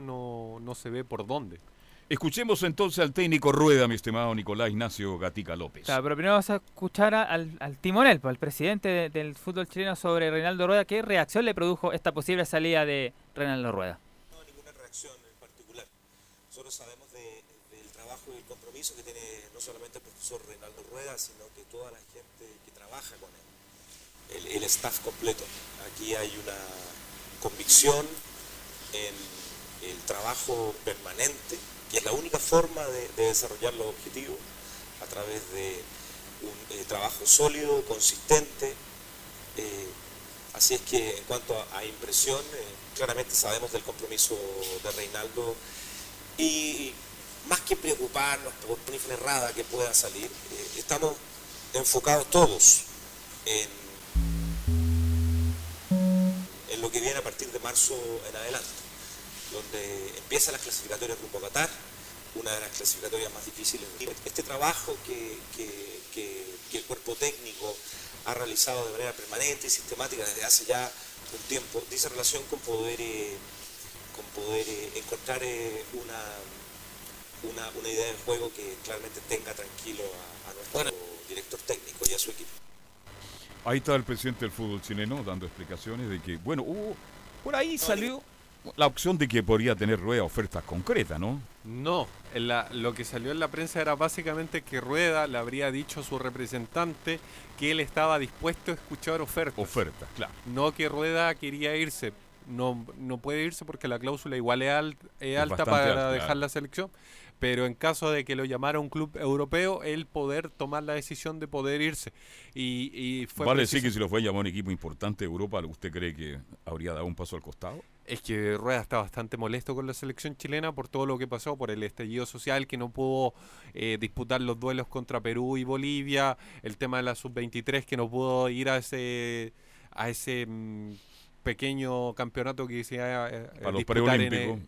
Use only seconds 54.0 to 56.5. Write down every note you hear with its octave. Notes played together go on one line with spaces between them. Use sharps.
A1
E2
F#3